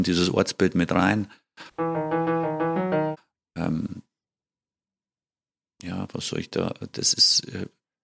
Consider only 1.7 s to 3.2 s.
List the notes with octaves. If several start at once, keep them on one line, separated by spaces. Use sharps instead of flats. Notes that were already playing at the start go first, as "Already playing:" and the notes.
E3
D#3
E3
E3
D#3
E3
F#3
D#3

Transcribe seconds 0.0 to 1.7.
dieses Ortsbild mit rein.